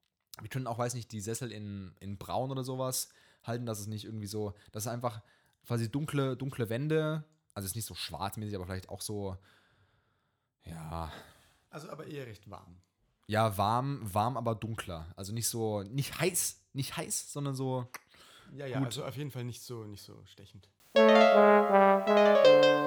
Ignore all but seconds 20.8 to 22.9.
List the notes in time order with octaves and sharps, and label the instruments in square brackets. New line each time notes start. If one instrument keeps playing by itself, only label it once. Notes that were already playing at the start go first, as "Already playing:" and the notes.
[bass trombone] A3 [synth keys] C#5
[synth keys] D#5
F5
E5
[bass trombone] G#3
G3
[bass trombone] G#3 [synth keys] E5
[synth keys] D#5
D5
C#5
[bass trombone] D3 [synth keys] C5
[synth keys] C5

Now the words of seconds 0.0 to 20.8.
Wir können auch, weiß nicht, die Sessel in, in braun oder sowas halten, dass es nicht irgendwie so, dass es einfach quasi dunkle, dunkle Wände, also es ist nicht so schwarzmäßig, aber vielleicht auch so, ja, Also aber eher recht warm. ja, warm, warm, aber dunkler. Also nicht so, nicht heiß, nicht heiß, sondern so, Ja, ja, Gut. also auf jeden Fall nicht so, nicht so stechend.